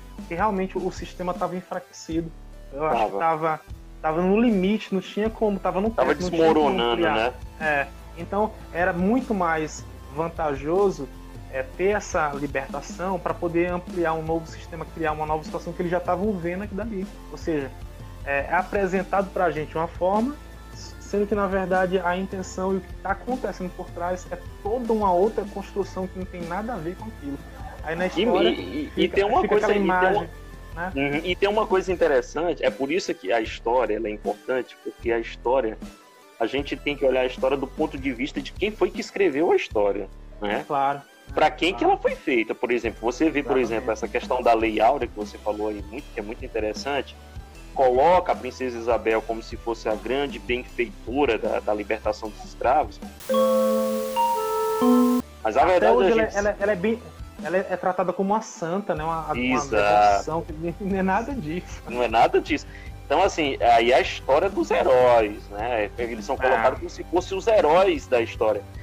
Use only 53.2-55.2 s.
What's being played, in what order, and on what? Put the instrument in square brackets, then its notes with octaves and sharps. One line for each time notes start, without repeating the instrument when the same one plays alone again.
[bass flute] A3 [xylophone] C5 C#6
[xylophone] A#5
[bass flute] A4
[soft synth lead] B3 [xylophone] C6